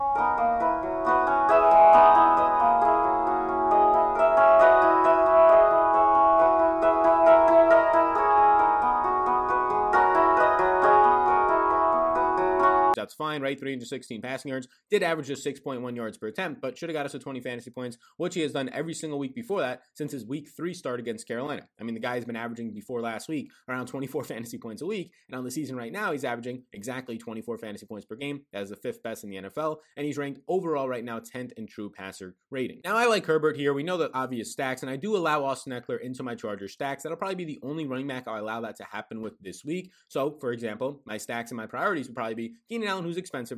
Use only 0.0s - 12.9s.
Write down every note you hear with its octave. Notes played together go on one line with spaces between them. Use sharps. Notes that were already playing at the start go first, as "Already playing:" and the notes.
Already playing: C#4
B3 D#4 A#4
A#3
E4 B4
F#3
B3 F#4 B4
C#4
G#4 B4 E5
G#3
B3 D#4
E4
B4 D#5
A#3
E4 G#4
F#3
C#4 F#4
C#4
G#4 D#5
E4
A#4 E5
C#4
F#4 B4 D#5
E4
B4 E5
E4
G#4 D#5
E4
G#4 C#5 E5
C#4
F#4 B4 E5
E4
G#4 B4 E5
E4
A#4 E5
E4
A#4 D#5
E4
G#4 C#5
G#3
D#4 A#4
B3
F#4 A#4
B3
F#4 B4
G#3
C#4 F#4 A#4
E4
B4 D#5
F#3
C#4 G#4 D#5
B3
F#4 A#4 C#5
E4
B4 E5
B3
F#4 B4
F#3
C#4 F#4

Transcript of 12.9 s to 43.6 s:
That's fine, right? 316 passing yards. Did average just 6.1 yards per attempt, but should have got us to 20 fantasy points, which he has done every single week before that since his week three start against Carolina. I mean, the guy has been averaging before last week around 24 fantasy points a week. And on the season right now, he's averaging exactly 24 fantasy points per game. That is the fifth best in the NFL. And he's ranked overall right now 10th in true passer rating. Now, I like Herbert here. We know the obvious stacks, and I do allow Austin Ekeler into my Charger stacks. That'll probably be the only running back I'll allow that to happen with this week. So, for example, my stacks and my priorities would probably be Keenan Allen, who's expensive